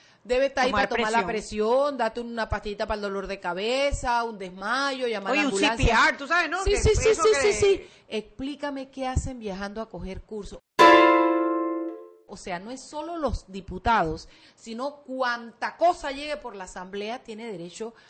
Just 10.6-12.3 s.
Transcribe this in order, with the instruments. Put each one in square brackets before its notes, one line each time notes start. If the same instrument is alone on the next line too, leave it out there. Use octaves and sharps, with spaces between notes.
[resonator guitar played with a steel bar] E4 F4 A4 C5 D5 F5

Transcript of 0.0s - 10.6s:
Debe estar ahí Tomar para tomar la presión, date una pastillita para el dolor de cabeza, un desmayo, llamar a Oye, la un ambulancia. CPR, tú sabes, ¿no? Sí, sí, sí, sí, que- sí, sí. Explícame qué hacen viajando a coger cursos.